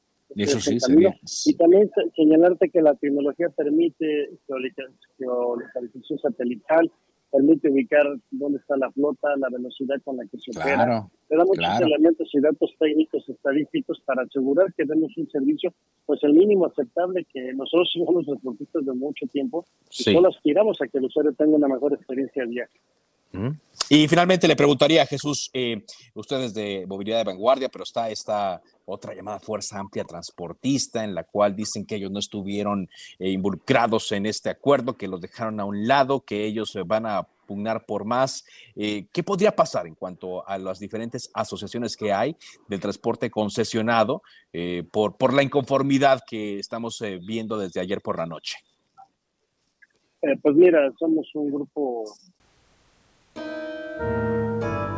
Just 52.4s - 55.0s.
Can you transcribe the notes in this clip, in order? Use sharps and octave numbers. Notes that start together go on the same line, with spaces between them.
E3 D#4 E4
D#2 A2 A#4
G1 A3 E4 D5 G#5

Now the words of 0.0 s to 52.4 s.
Eso sí, sería. Y también señalarte que la tecnología permite geolocalización satelital, permite ubicar dónde está la flota, la velocidad con la que se opera. Te da muchos elementos y datos técnicos estadísticos para asegurar que demos un servicio, pues el mínimo aceptable que nosotros somos los transportistas de mucho tiempo y solo aspiramos a que el usuario tenga una mejor experiencia de viaje. Y finalmente le preguntaría a Jesús, eh, ustedes de movilidad de vanguardia, pero está esta otra llamada Fuerza Amplia Transportista, en la cual dicen que ellos no estuvieron eh, involucrados en este acuerdo, que los dejaron a un lado, que ellos van a pugnar por más. Eh, ¿Qué podría pasar en cuanto a las diferentes asociaciones que hay del transporte concesionado eh, por, por la inconformidad que estamos viendo desde ayer por la noche? pues mira, somos un grupo